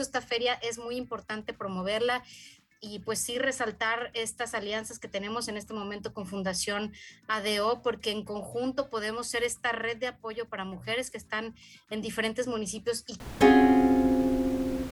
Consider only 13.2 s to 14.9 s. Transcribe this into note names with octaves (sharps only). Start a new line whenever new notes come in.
C4 C#4 F4 F#4 G#4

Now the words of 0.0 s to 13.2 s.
esta feria es muy importante promoverla y pues sí resaltar estas alianzas que tenemos en este momento con Fundación ADO, porque en conjunto podemos ser esta red de apoyo para mujeres que están en diferentes municipios y